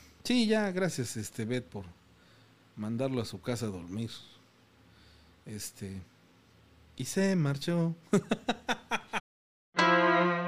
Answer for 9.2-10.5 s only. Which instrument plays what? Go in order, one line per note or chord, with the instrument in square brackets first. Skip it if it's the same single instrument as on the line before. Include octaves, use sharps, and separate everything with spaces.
[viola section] F3 [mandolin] E4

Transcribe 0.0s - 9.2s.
sí, ya, gracias, este, Beth, por mandarlo a su casa a dormir. Este. Y se marchó.